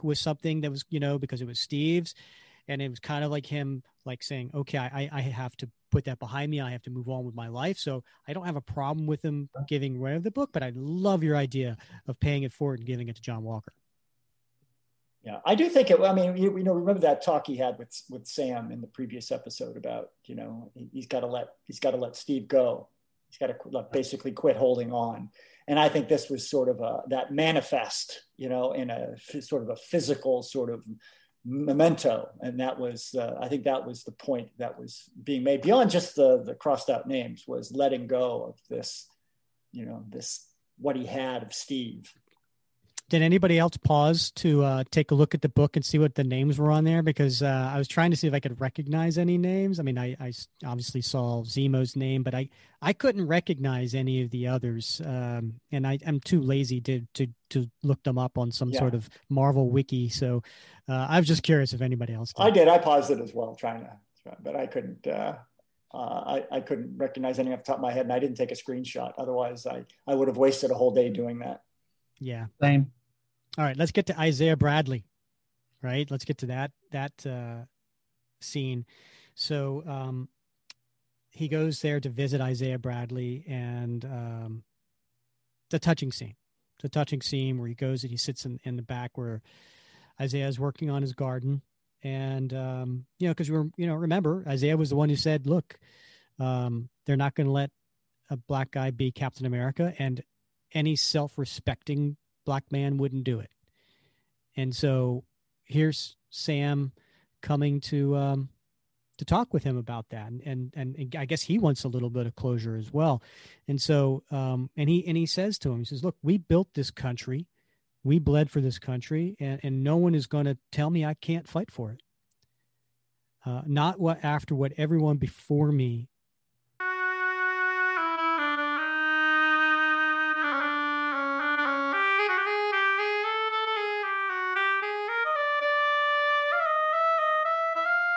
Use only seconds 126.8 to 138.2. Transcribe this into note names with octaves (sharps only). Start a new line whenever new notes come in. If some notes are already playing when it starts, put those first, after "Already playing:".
Already playing: F#4
E4
E4
D4
D4
D#4
D#4
D4
C#4
D4
C#4
D4
D4
C#4
G4
G#4
F#4
G4
G#4
G4
G#4
A4
A4
A4
G#4
G4
F#4
G4
G#4
A#4
D#5
D5
D5
F5
E5
D#5
E5
D#5
E5
E5
F5